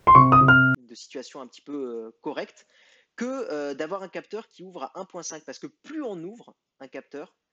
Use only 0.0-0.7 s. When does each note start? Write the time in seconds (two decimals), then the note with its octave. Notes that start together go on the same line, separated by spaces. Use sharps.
0.07 C6
0.15 C3 C#6
0.32 D#6
0.41 C3
0.48 F6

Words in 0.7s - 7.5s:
situation un petit peu euh, correcte que euh, d'avoir un capteur qui ouvre à 1.5 parce que plus on ouvre un capteur